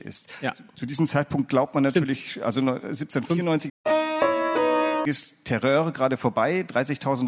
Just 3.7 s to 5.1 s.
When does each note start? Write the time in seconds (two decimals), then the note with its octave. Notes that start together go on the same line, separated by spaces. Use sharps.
3.86 D#4 D#5
4.21 E4 C#5
4.55 D#4 B4